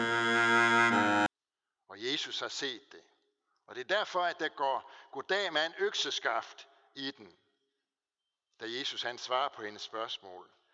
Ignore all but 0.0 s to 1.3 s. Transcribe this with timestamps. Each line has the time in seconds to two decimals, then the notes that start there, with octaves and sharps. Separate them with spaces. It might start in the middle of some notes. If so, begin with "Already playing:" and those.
Already playing: A#2
0.91 G#2